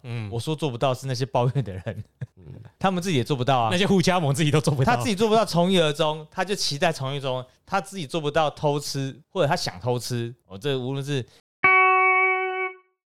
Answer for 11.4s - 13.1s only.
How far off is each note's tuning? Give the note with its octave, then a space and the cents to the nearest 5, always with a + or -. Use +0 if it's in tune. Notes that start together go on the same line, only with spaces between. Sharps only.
F#4 +20